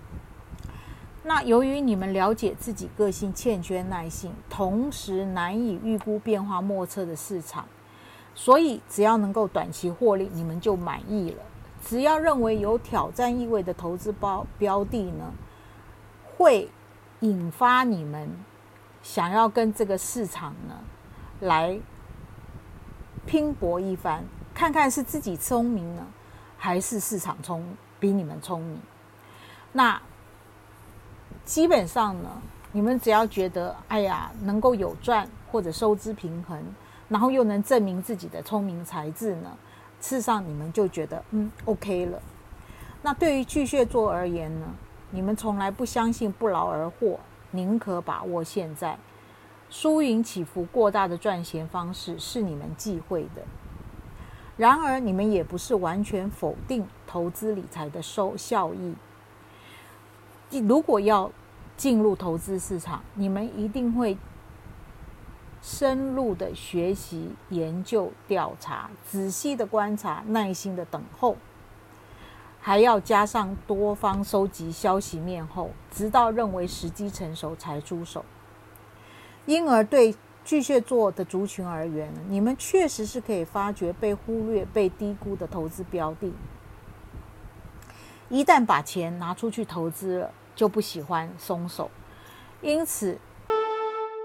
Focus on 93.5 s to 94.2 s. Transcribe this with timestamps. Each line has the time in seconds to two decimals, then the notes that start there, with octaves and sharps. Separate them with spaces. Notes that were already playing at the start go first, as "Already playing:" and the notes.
Already playing: A4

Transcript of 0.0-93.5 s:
那由于你们了解自己个性欠缺耐性，同时难以预估变化莫测的市场，所以只要能够短期获利，你们就满意了。只要认为有挑战意味的投资包标的呢，会引发你们想要跟这个市场呢来拼搏一番，看看是自己聪明呢，还是市场聪比你们聪明。那。基本上呢，你们只要觉得哎呀，能够有赚或者收支平衡，然后又能证明自己的聪明才智呢，事实上你们就觉得嗯 OK 了。那对于巨蟹座而言呢，你们从来不相信不劳而获，宁可把握现在。输赢起伏过大的赚钱方式是你们忌讳的。然而，你们也不是完全否定投资理财的收效益。如果要进入投资市场，你们一定会深入的学习、研究、调查、仔细的观察、耐心的等候，还要加上多方收集消息面后，直到认为时机成熟才出手。因而，对巨蟹座的族群而言，你们确实是可以发掘被忽略、被低估的投资标的。一旦把钱拿出去投资了，就不喜欢松手，因此